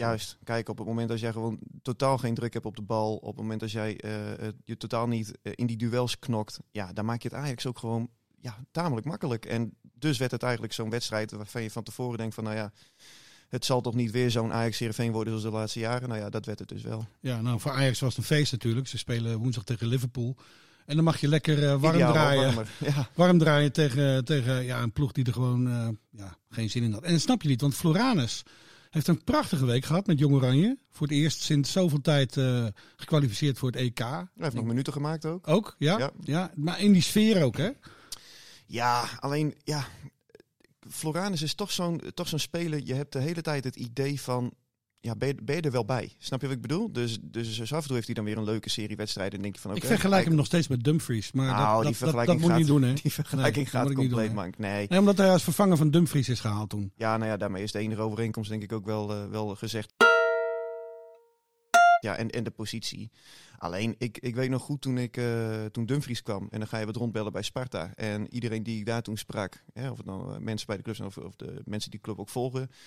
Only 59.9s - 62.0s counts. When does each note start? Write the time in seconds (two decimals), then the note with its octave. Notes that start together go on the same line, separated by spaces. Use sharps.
60.01 A#4 E5
61.74 F5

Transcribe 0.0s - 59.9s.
Juist, kijk, op het moment dat jij gewoon totaal geen druk hebt op de bal, op het moment dat jij eh, je totaal niet eh, in die duels knokt, ja, dan maak je het Ajax ook gewoon ja, tamelijk makkelijk. En dus werd het eigenlijk zo'n wedstrijd waarvan je van tevoren denkt van, nou ja, het zal toch niet weer zo'n Ajax Heerenveen worden zoals de laatste jaren. Nou ja, dat werd het dus wel. Ja, nou voor Ajax was het een feest natuurlijk. Ze spelen woensdag tegen Liverpool. En dan mag je lekker eh, warm Ideaal, draaien. Ja. Warm draaien tegen, tegen ja, een ploeg die er gewoon eh, ja, geen zin in had. En dat snap je niet, want Floranus heeft een prachtige week gehad met Jong Oranje. Voor het eerst sinds zoveel tijd eh, gekwalificeerd voor het EK. Hij heeft nog minuten gemaakt ook. Ook, ja, ja. Ja. Maar in die sfeer ook, hè? Ja, alleen ja, Floranus is toch zo'n toch zo'n speler. Je hebt de hele tijd het idee van. Ja, ben je, ben je er wel bij? Snap je wat ik bedoel? Dus, dus af en toe heeft hij dan weer een leuke serie wedstrijden. En denk je van, oké, ik vergelijk hem nog steeds met Dumfries. Maar Nou, dat, die dat, dat, vergelijking dat moet je gaat- niet doen, hè? Die vergelijking Nee, dat gaat moet compleet doen, mank. Nee. Nee, omdat hij als vervanger van Dumfries is gehaald toen. Ja, nou ja, daarmee is de enige overeenkomst denk ik ook wel, eh, wel gezegd.